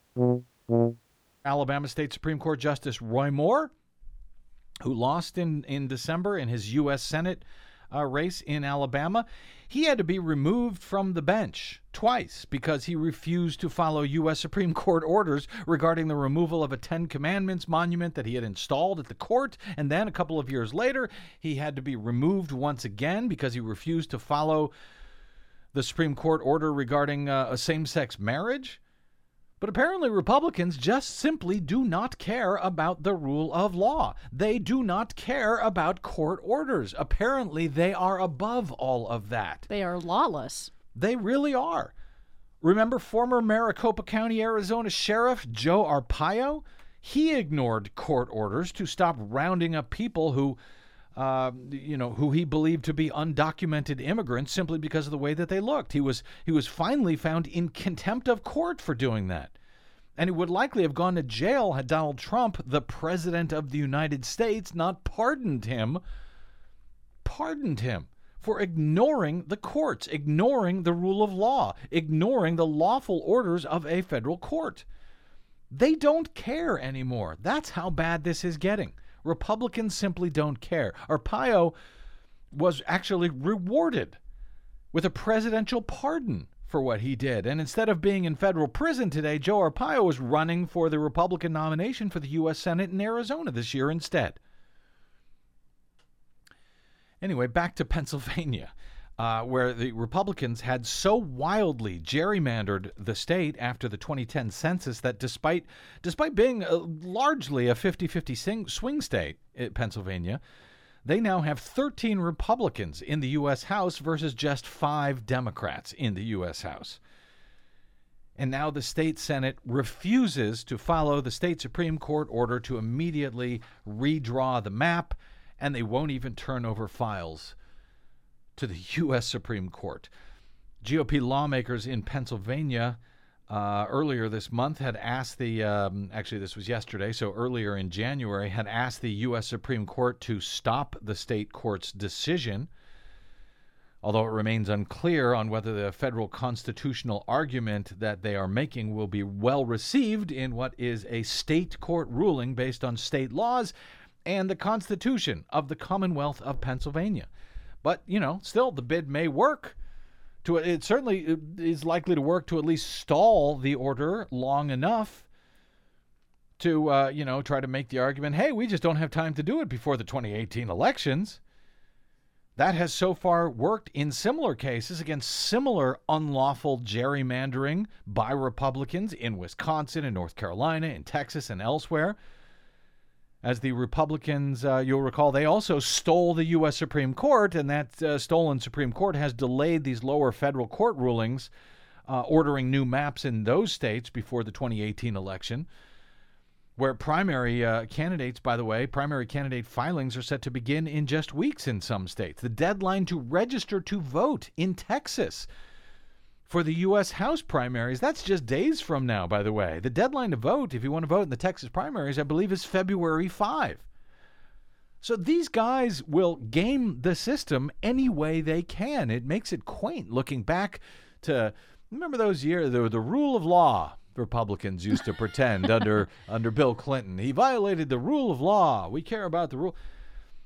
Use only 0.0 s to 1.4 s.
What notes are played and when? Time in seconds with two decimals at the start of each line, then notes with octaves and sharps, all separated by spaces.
0.17 B2
0.70 A#2